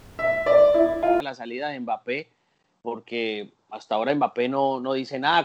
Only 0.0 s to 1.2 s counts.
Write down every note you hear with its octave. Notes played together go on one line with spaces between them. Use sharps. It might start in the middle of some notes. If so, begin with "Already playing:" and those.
E5
D5
E4
F4